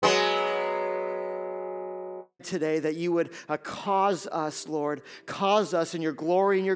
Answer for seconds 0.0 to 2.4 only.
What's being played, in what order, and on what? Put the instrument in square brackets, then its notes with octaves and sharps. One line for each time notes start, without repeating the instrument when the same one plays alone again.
[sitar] F#3 G#3 B3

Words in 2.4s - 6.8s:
today that you would uh, cause us, Lord, cause us in your glory and your